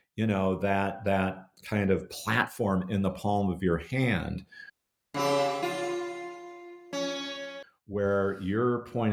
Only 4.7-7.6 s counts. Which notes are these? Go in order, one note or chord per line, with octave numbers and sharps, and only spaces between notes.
C#3 C4 G4
F4
C#4